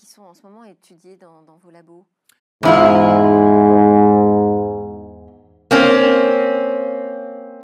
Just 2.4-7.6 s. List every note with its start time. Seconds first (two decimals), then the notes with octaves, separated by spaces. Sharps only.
2.63 E2 G#2 E4 F4
5.71 A#3 C4 C#4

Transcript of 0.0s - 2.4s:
sont en ce moment étudiées dans, vos labos?